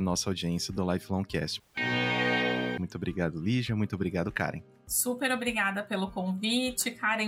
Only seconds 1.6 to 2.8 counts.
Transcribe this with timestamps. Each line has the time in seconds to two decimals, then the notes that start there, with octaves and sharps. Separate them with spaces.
1.78 B1 B2 B3 D#4 G5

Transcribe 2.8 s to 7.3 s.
Muito obrigado, Lígia. Muito obrigado, Karen. Super obrigada pelo convite, Karen.